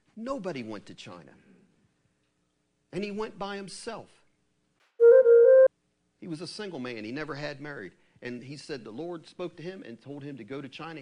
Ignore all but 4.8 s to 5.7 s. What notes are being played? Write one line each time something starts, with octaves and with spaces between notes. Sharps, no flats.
A#4
C5
A#4
C5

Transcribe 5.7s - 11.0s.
He was a single man. He never had married. And he said the Lord spoke to him and told him to go to China.